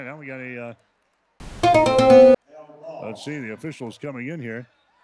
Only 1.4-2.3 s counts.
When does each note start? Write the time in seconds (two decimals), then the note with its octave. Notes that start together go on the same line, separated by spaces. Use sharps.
1.63 F4
1.74 D#4
1.86 C4
1.99 C4
2.10 B3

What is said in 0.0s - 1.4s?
Now we got a. Uh,